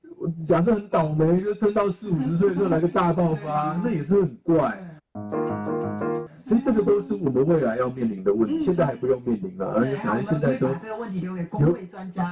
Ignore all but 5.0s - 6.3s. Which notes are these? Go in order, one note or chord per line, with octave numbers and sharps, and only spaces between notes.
G#2
D#3 A#3 F4
G#2
D#3 A#3 F4
G#2
D#3 A#3 F4